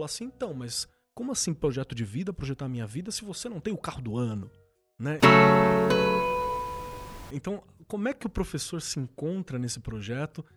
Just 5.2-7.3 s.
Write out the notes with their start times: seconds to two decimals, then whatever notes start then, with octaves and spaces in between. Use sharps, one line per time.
5.22 C#3 F#3 A3 A4
5.90 B4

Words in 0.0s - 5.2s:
assim, então, mas como assim projeto de vida, projetar a minha vida, se você não tem o carro do ano? Né?